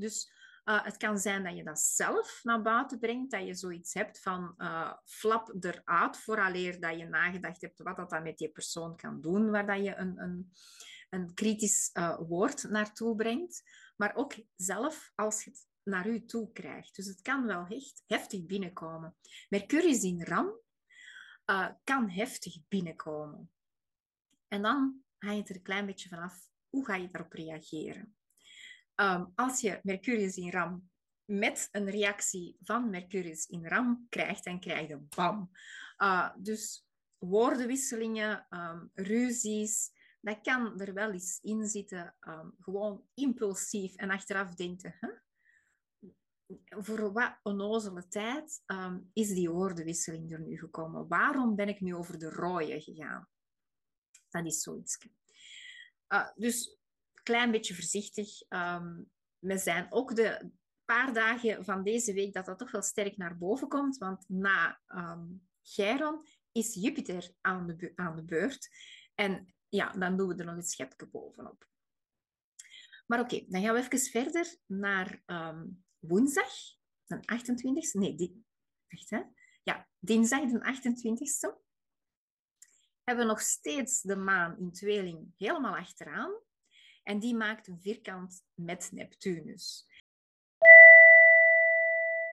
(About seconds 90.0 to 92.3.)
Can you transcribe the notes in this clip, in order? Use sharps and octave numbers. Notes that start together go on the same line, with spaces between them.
E5 B6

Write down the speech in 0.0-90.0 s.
Dus uh, het kan zijn dat je dat zelf naar buiten brengt, dat je zoiets hebt van uh, flap eruit, vooraleer dat je nagedacht hebt wat dat dan met die persoon kan doen, waar dat je een, een, een kritisch uh, woord naartoe brengt. Maar ook zelf als je het naar u toe krijgt. Dus het kan wel echt heftig binnenkomen. Mercurius in ram kan heftig binnenkomen. En dan hangt het er een klein beetje vanaf, hoe ga je daarop reageren? Um, als je Mercurius in Ram met een reactie van Mercurius in Ram krijgt, dan krijg je bam. Uh, dus woordenwisselingen, um, ruzies, dat kan er wel eens in zitten, ehm, gewoon impulsief en achteraf denken, voor wat onnozele tijd ehm, is die woordenwisseling er nu gekomen? Waarom ben ik nu over de rode gegaan? Dat is zoiets. Uh, dus klein beetje voorzichtig. Um, we zijn ook de paar dagen van deze week dat dat toch wel sterk naar boven komt. Want na um, Chiron is Jupiter aan de, aan de beurt. En ja, dan doen we er nog een schepje bovenop. Maar oké, dan gaan we even verder naar um, woensdag, de 28e. Nee, die, echt hè? Ja, dinsdag de 28e. Hebben we nog steeds de maan in tweeling helemaal achteraan. En die maakt een vierkant met Neptunus.